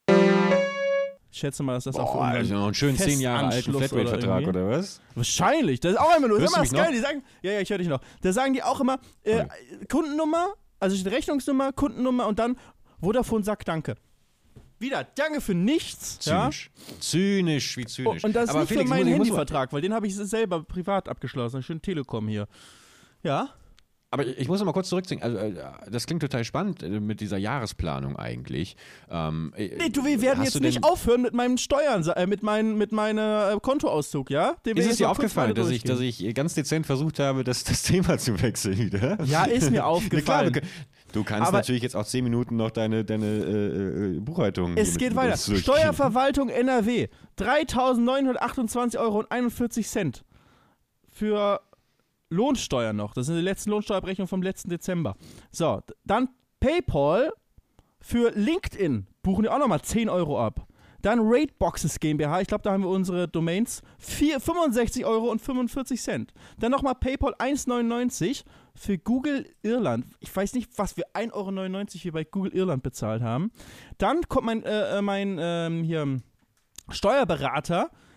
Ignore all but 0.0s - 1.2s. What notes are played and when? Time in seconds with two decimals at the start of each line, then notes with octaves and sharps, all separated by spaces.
0.08 F3 G3
0.51 C#5